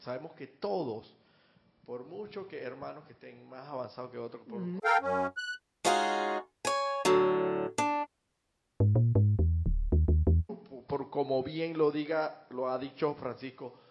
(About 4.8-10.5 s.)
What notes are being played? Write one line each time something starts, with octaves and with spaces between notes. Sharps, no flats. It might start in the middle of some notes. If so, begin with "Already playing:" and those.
A4 A#4 F5 G5
F#2 C#4
F#6
G#3 C#4 D#4 F4 F#4 G#4
C#5 G#5
A2 D3 F#3
D4
G#2
A#2
G#2
E2
D1
D#2
D#2
E2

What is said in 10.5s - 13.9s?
por- por como bien lo diga, lo ha dicho Francisco,